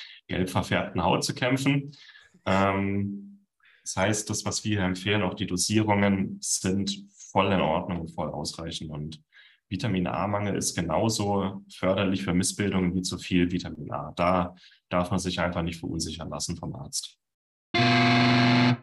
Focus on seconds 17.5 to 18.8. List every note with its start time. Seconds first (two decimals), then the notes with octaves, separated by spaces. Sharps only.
17.75 B2 F4